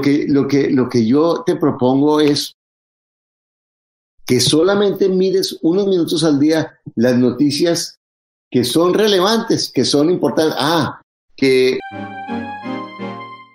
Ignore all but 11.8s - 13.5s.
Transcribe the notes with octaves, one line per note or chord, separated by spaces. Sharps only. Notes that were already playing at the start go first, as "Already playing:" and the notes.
Already playing: G5
G#2 G3 C#4
G2 G3 A#3 C#4 G#5
A#2 G3 C4 D#4 C6
A#2 G3 A#3 C#4